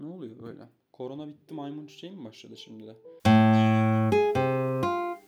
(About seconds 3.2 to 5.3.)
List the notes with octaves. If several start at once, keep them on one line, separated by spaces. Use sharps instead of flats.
A2
G#4
C3
F4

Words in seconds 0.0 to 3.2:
Ne oluyor böyle? Korona bitti maymun çiçeği mi başladı şimdi de?